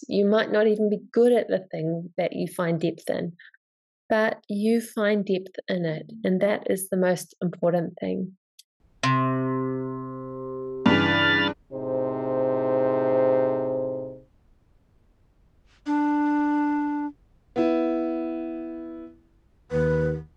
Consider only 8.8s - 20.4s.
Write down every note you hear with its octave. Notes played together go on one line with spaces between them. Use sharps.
C3
G2 C#3 E3 B5 F6 A6
A2 C3 D#4 G#4 C5
D4
B3 E4
D#2 B4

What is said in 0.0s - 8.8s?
You might not even be good at the thing that you find depth in, but you find depth in it. And that is the most important thing.